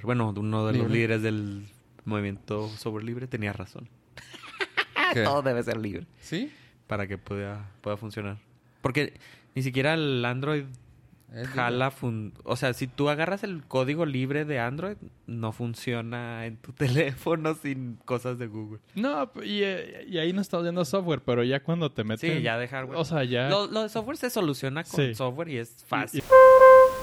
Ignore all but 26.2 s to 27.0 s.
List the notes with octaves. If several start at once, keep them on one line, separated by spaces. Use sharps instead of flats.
C5
C5